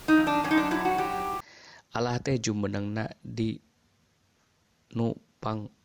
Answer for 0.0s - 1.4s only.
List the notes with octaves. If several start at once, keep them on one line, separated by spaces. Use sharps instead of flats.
D#4
F2
D4
F#2 C#4
D#4
D4
F#3 E4
F#4
F#3 G4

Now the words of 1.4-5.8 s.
Allah teh jumenengna di nupang